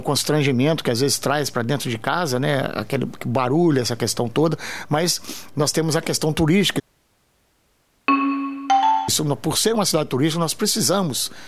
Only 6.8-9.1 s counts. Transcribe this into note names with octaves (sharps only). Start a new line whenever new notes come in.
C#4
G5
A5